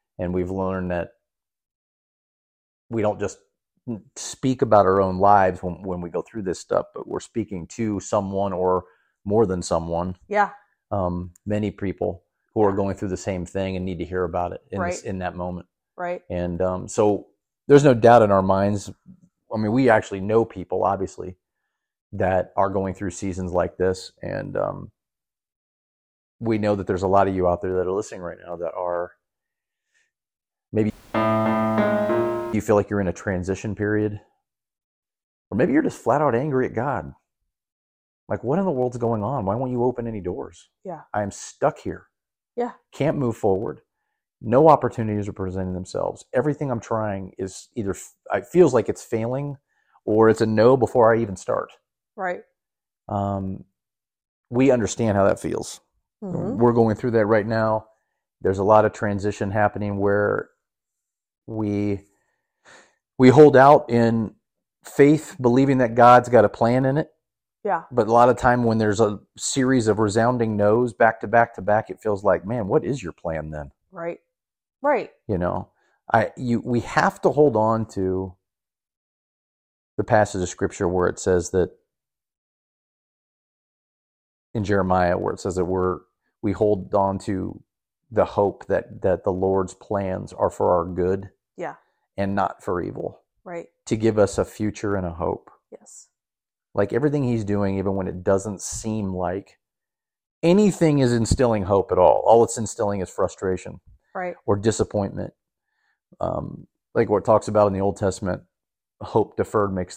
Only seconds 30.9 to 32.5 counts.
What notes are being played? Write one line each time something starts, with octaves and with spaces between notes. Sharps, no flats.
A2
A2
G#3
A#2